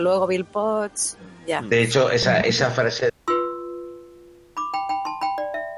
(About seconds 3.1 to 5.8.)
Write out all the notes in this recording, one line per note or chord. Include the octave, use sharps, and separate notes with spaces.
F4 B4 C6 E6
B5 D6
G5 B5
G5 B5
A5 C6
G5 B5
D5
E5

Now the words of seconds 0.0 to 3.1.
luego Bill Potts, ya. De hecho, esa, esa frase